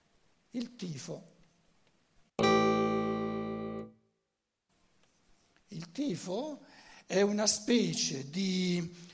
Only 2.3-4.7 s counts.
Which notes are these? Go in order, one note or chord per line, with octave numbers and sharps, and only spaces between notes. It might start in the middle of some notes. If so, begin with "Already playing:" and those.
A1 G4